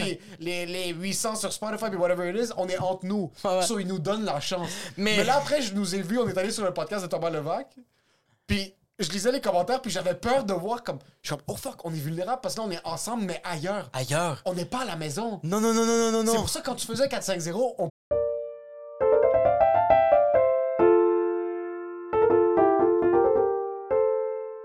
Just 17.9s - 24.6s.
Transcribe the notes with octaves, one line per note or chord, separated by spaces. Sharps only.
A#4 D5
A4 C5
A#4 D5
C5 E5
C5 E5
D5 F5
E5 G5
F5 A5
E5 G5
D5 F5
C5 E5
F4 A4
A4
A#4
F4 A4
E4 G4
F4 A4
F4
G4 A#4
A4 C5
G4 A#4
A4 C5